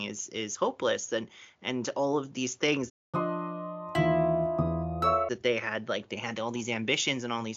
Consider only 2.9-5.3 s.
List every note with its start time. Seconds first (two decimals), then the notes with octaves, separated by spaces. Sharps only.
3.14 F3 D4 D#5 C6
3.95 D#2 D#3 E3 E4 F4
4.58 E2 D#6
5.02 A4 C#5 E5 E6